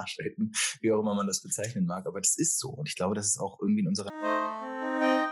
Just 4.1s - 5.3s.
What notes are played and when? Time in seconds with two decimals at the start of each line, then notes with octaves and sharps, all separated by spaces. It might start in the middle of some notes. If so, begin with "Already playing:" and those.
Already playing: D#4
4.22 A3 C5 D#5
4.42 A4
4.61 C4
4.81 D#4
5.01 C4 D#5 G5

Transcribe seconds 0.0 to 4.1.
Arsch treten, wie auch immer man das bezeichnen mag, aber das ist so und ich glaube, das ist auch irgendwie in unserer